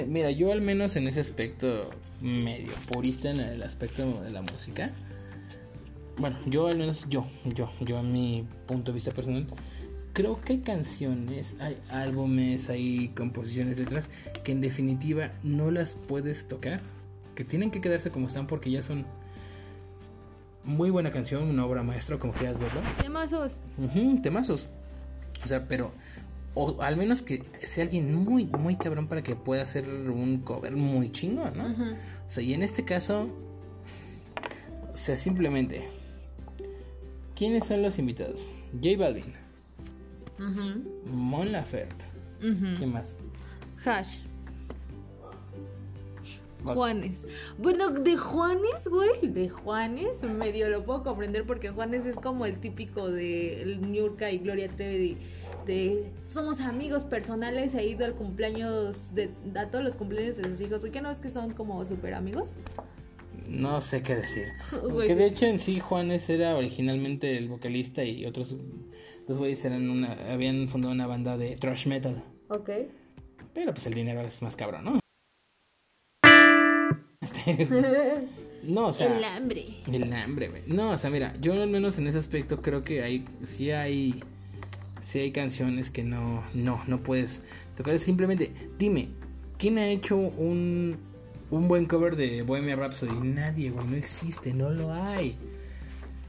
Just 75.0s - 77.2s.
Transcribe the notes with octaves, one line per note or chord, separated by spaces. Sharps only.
D4 E4 D5